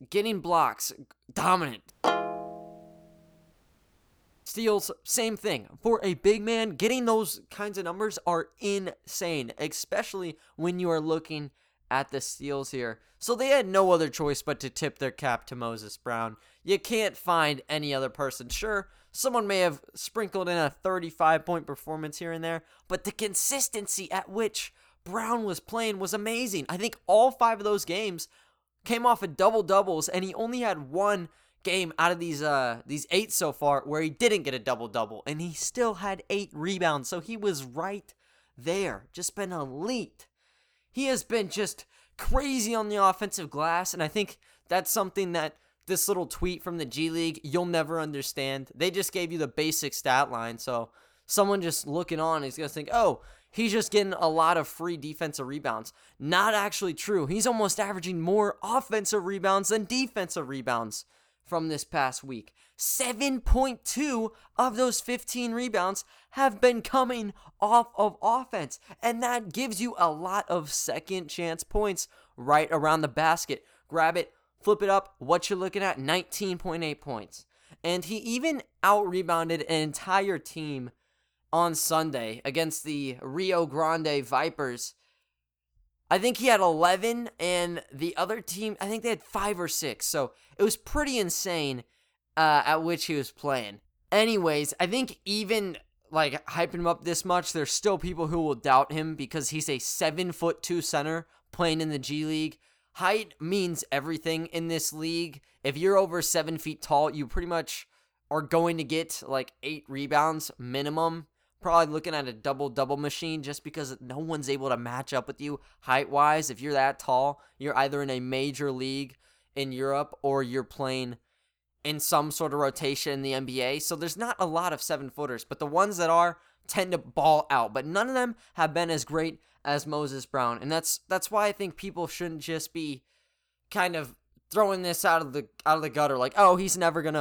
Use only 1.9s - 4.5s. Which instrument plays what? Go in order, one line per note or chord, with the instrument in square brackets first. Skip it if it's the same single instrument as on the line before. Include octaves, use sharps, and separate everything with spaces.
[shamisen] E3 G#3 F4